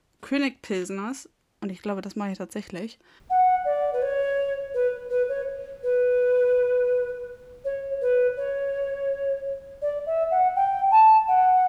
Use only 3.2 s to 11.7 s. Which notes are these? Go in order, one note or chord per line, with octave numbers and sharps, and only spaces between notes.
F#5
D5
B4
C#5
B4
B4
C#5
B4
C#5
B4
C#5
D5
E5
F#5
G5
A5
F#5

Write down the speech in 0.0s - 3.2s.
Königpilsners, und ich glaube, das mache ich tatsächlich,